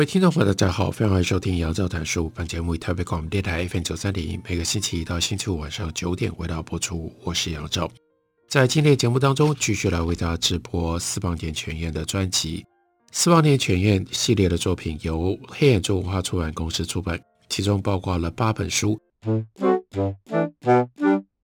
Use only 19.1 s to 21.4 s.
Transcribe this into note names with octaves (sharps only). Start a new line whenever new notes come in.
A2
G3 C4 F#4 A4
G2
E3 A3 D4
B2
G3 D4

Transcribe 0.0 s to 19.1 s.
各位听众朋友，大家好，非常欢迎收听杨照谈书。本节目以台北广播电台 FM 九三点一，每个星期一到星期五晚上九点为大家播出。我是杨照，在今天节目当中，继续来为大家直播私房点全宴的专辑。私房点全宴系列的作品由黑眼珠文化出版公司出版，其中包括了八本书。